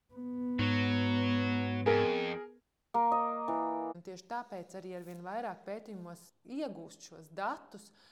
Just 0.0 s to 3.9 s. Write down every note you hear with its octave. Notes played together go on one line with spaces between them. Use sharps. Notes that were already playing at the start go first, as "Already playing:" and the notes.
B3
G#2 F#3
F2 G#4 A#4
A#3
D#5
E3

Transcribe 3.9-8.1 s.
Un tieši tāpēc arī ar vien vairāk pētījumos iegūst šos datus,